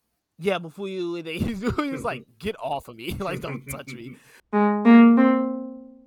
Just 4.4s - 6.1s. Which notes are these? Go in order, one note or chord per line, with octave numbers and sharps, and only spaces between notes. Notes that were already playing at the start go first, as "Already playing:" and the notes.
G#3
A#3
C4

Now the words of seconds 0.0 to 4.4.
yeah before you and he was like get off of me like don't touch me